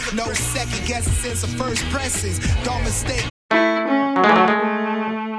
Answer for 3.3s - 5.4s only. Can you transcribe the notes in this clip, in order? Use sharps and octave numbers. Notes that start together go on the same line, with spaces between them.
A3 E4
C#4
F#3
G#3 A3
E3
F#3
G#3
A3